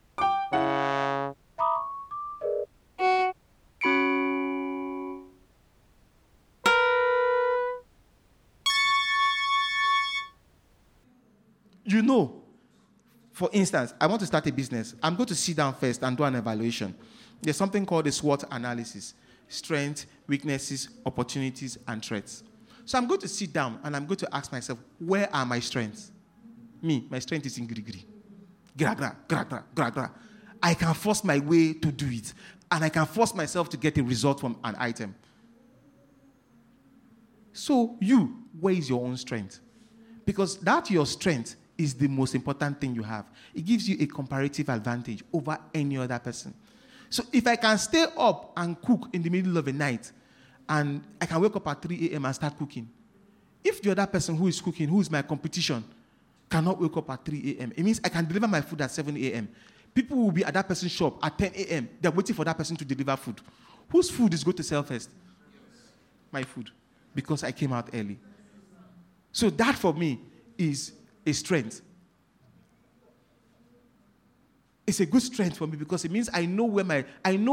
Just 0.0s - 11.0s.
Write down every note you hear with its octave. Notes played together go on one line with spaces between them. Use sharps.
G5 D6
C#3 E4 F#5
E5 A#5 B5 D6 D#6
C#6
D6
G#4 A#4 B4 D5 D#5
F#4
C#4 F#4 B5 C#7 D7
A#4 B4
C#6 A6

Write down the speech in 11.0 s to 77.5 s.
You know, for instance, I want to start a business. I'm going to sit down first and do an evaluation. There's something called a SWOT analysis strengths, weaknesses, opportunities, and threats. So I'm going to sit down and I'm going to ask myself, where are my strengths? Me, my strength is in giri Gra, gra, gra, gra, gra, gra. I can force my way to do it. And I can force myself to get a result from an item. So, you, where is your own strength? Because that your strength is the most important thing you have. It gives you a comparative advantage over any other person. So if I can stay up and cook in the middle of the night, and I can wake up at 3 a.m. and start cooking, if the other person who is cooking, who is my competition, cannot wake up at 3 a.m., it means I can deliver my food at 7 a.m. People will be at that person's shop at 10 a.m. They're waiting for that person to deliver food. Whose food is going to sell first? My food, because I came out early. So that for me is a strength. It's a good strength for me because it means I know where my I know